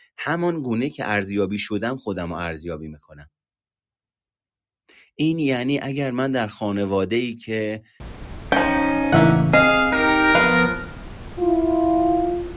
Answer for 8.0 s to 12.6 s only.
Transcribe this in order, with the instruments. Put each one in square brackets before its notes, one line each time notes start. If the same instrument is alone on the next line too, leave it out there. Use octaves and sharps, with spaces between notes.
[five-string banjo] F3 G5 [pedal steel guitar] C#4 D#4
[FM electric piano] A2 C#3 E3 [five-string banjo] A#3 E5 F#5
[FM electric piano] C4 [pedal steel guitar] G#4 [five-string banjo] D#5 [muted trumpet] F5
[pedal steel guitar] D#4 G4 [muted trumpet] A#4
[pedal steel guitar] F3 B3 [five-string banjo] B4 F5
[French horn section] E4 F4